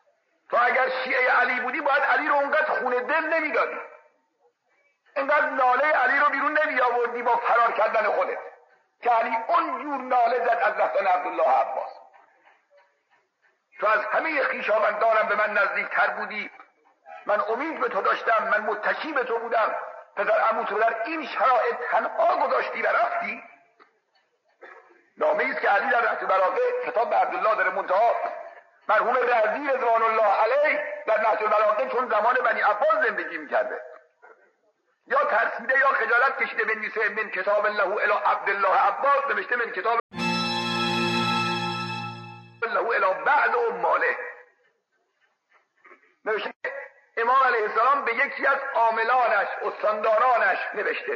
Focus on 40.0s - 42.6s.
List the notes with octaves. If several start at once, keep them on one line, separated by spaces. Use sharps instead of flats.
A#2 F3 G#5 A5 E6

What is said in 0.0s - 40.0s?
تو اگر شیعه علی بودی باید علی رو اونقدر خونه دل نمی‌دادی. اینقدر ناله علی رو بیرون نمی آوردی با فرار کردن خودت. که علی اون جور ناله زد از رفتن عبدالله عباس. تو از همه خیشاوندانم به من نزدیک تر بودی. من امید به تو داشتم من متکی به تو بودم. پدر عمو تو در این شرایط تنها گذاشتی و رفتی. نامه است که علی در رفت براقه کتاب به عبدالله داره منتها مرحوم رضی رضوان الله علیه در نهج البلاغه چون زمان بنی عباس زندگی می‌کرده. یا ترسیده یا خجالت کشیده بنویسه من کتاب الله الی عبدالله عباس نوشته من کتاب